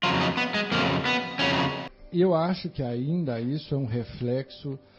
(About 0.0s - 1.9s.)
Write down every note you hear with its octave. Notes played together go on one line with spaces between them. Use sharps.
F2 C#3 F#3 F4
D#4
B3
G#3
F2 C#3 F#3 A#3
B3
F2 C#3 F#3 C#4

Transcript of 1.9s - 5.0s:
eu acho que ainda isso é um reflexo